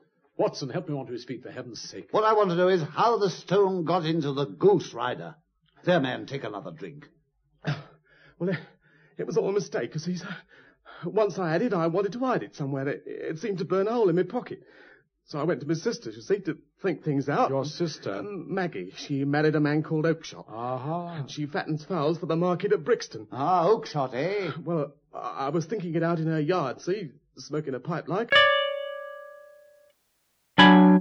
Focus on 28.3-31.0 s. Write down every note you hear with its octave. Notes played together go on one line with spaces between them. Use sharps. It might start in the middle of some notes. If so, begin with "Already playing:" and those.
C#5 D5
F#3 D4 G#5 B5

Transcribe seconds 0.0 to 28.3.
Watson, help me onto his feet, for heaven's sake. What I want to know is how the stone got into the goose Ryder. There, man, take another drink. Well, it, it was all a mistake, you see, sir. Once I had it, I wanted to hide it somewhere. It, it seemed to burn a hole in my pocket. So I went to my sister's, you see, to think things out. Your sister? Um, Maggie. She married a man called Oakshott. Aha. And she fattens fowls for the market at Brixton. Ah, Oakshott, eh? Well, I, I was thinking it out in her yard, see, smoking a pipe like,